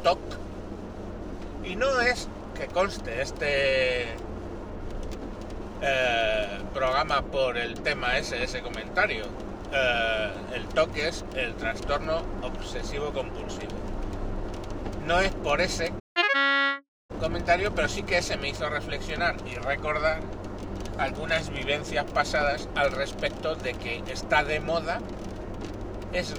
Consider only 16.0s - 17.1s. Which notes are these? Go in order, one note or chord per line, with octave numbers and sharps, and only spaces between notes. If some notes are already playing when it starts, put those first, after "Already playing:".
F4
G#4
C#5
C#4